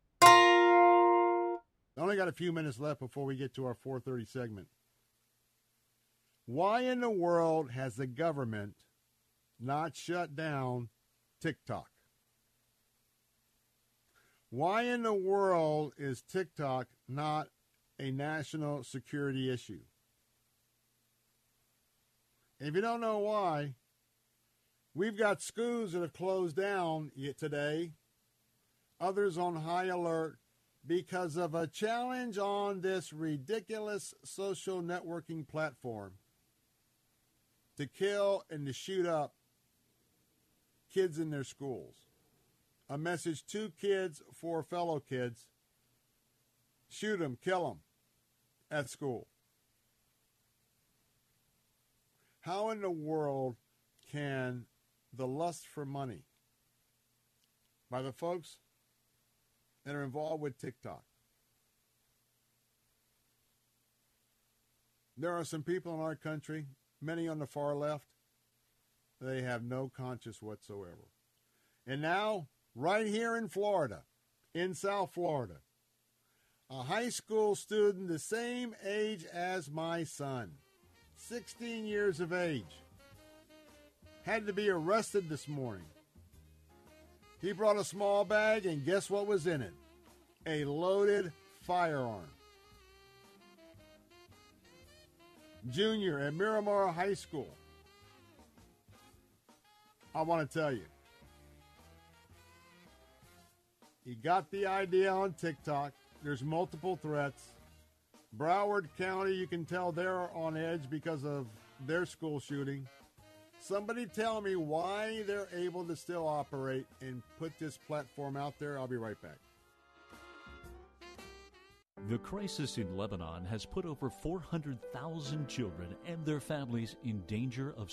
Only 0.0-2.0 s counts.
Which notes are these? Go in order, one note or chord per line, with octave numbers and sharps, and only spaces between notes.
F4 A#4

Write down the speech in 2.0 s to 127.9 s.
I only got a few minutes left before we get to our 4:30 segment. Why in the world has the government not shut down TikTok? Why in the world is TikTok not a national security issue? And if you don't know why, we've got schools that have closed down today, others on high alert because of a challenge on this ridiculous social networking platform to kill and to shoot up kids in their schools a message to kids for fellow kids. Shoot them, kill them at school. How in the world can the lust for money by the folks that are involved with TikTok? There are some people in our country, many on the far left, they have no conscience whatsoever. And now right here in Florida, in South Florida. A high school student the same age as my son, 16 years of age, had to be arrested this morning. He brought a small bag, and guess what was in it? A loaded firearm. Junior at Miramar High School. I want to tell you, he got the idea on TikTok. There's multiple threats. Broward County, you can tell they're on edge because of their school shooting. Somebody tell me why they're able to still operate and put this platform out there. I'll be right back. The crisis in Lebanon has put over 400,000 children and their families in danger of